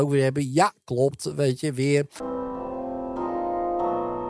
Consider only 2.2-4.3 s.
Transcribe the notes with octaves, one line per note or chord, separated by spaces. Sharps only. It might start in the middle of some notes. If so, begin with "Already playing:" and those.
Already playing: A2 E3 G3 A3 C4
C3 F3 A3
A#2 F3 G#3 D#4 F4
B2 F#3 A3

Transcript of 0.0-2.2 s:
ook weer hebben. Ja, klopt, weet je, weer.